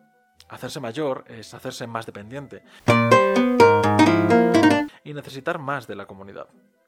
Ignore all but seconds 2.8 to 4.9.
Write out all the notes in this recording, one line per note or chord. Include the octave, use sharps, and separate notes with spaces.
A#2 D5
G3 C5
B3
G#2 A#4
G#2
D#4
F3 E4
A#3
G#2 E4
D#4
D4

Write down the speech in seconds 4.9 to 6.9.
y necesitar más de la comunidad